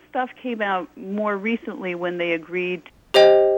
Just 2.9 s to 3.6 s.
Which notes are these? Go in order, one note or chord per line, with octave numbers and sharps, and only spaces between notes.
G4 C5 D#5 G5